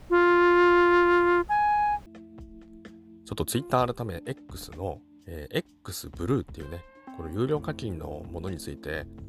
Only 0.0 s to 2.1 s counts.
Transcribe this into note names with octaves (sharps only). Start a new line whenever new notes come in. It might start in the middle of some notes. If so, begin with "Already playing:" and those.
F4
G#5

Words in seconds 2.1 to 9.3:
っとツイッター改め X の、えー、X ブルーっていうね、この有料課金のものについて